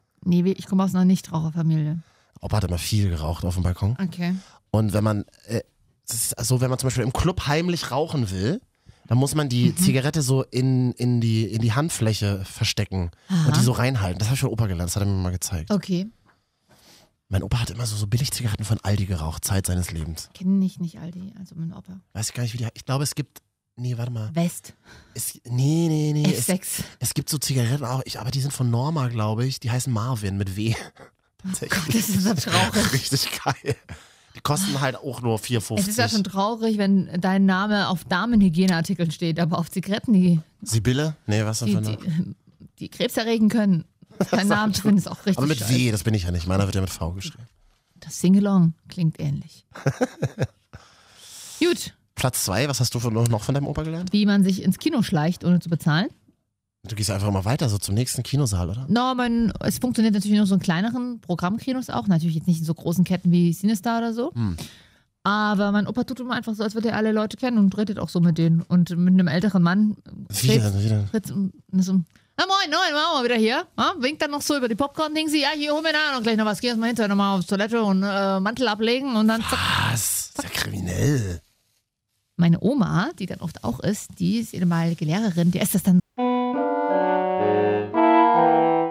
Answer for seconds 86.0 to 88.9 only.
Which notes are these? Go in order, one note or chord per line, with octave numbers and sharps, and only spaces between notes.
B3
C#4 D4 B4 F5
F#3 D5
G#2
A#3 E4 A5 B5
E3 F#5 G5 A#5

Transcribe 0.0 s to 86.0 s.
Nee, ich komme aus einer Nichtraucherfamilie. Opa hat immer viel geraucht auf dem Balkon. Okay. Und wenn man, äh, das ist so, wenn man zum Beispiel im Club heimlich rauchen will, dann muss man die Zigarette so in, in, die, in die Handfläche verstecken und die so reinhalten. Das habe ich von Opa gelernt, das hat er mir mal gezeigt. Okay. Mein Opa hat immer so, so Billigzigaretten von Aldi geraucht, Zeit seines Lebens. Kenne ich nicht Aldi, also mein Opa. Weiß ich gar nicht, wie die, ich glaube, es gibt, nee, warte mal. West. Es, nee, nee, nee. Es, F6. es gibt so Zigaretten auch, ich, aber die sind von Norma, glaube ich. Die heißen Marvin mit W. Tatsächlich. Das ist so traurig. Richtig geil. Die kosten halt auch nur 4,50. Es ist ja schon traurig, wenn dein Name auf Damenhygieneartikeln steht, aber auf Zigaretten, die, Sibylle? Nee, was ist die, das für eine? die, die Krebs erregen können. Dein Name drin ist auch richtig Aber mit scheiße. W, das bin ich ja nicht. Meiner wird ja mit V geschrieben. Das Singalong klingt ähnlich. Gut, Platz zwei, was hast du noch von deinem Opa gelernt? wie man sich ins Kino schleicht, ohne zu bezahlen. Du gehst einfach mal weiter, so zum nächsten Kinosaal, oder? No, es funktioniert natürlich nur so in kleineren Programmkinos auch. Natürlich jetzt nicht in so großen Ketten wie Cinestar oder so. Hm. Aber mein Opa tut immer einfach so, als würde er alle Leute kennen und redet auch so mit denen. Und mit einem älteren Mann. Wie denn? Wie denn? So, na moin, moin, machen wir wieder hier. Ja, winkt dann noch so über die Popcorn-Dingsi. Ja, hier, hol mir da noch gleich noch was. Geh erstmal hinterher nochmal aufs Toilette und äh, Mantel ablegen und dann zack. Was? Das ist ja kriminell. Meine Oma, die dann oft auch ist, die ist ehemalige Lehrerin, der ist das dann